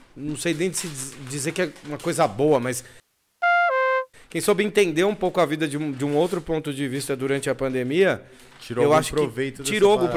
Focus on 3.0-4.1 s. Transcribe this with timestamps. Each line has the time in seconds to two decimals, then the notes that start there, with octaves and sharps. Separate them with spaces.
3.43 F5
3.70 C5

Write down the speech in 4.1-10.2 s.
quem soube entender um pouco a vida de um, de um outro ponto de vista durante a pandemia, Tirou eu acho proveito que tirou algum parada.